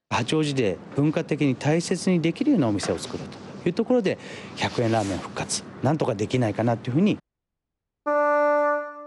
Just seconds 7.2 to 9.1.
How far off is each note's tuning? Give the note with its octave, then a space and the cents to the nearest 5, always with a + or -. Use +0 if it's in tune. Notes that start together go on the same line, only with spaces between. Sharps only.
D4 +0